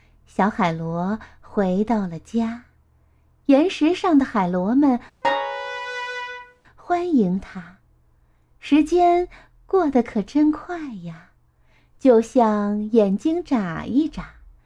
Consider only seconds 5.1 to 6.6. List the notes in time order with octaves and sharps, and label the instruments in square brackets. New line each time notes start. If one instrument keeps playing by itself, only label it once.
[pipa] G#4 C#5 [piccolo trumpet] B4 [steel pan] A#5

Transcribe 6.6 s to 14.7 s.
欢迎他，时间过得可真快呀，就像眼睛眨一眨，